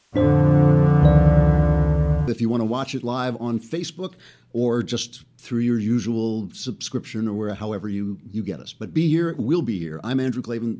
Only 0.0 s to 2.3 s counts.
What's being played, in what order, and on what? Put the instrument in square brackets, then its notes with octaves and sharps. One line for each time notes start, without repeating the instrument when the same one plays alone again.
[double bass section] F2 D3 [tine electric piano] A2 D4 C5
[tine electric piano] C#2 D#3 D5